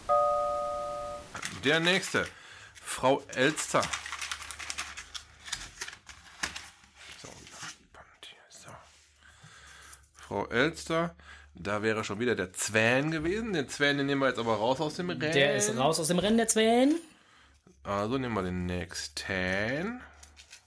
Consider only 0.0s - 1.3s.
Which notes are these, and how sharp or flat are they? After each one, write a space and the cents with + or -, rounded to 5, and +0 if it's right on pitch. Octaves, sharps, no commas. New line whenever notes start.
D5 +0 F5 +45 D#6 +0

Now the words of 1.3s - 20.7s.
der nächste. Frau Elster. So, so. Frau Elster, da wäre schon wieder der Zwan gewesen. Den Zwan, den nehmen wir jetzt aber raus aus dem Rennen. Der ist raus aus dem Rennen, der Sven. Also nehmen wir den nächsten.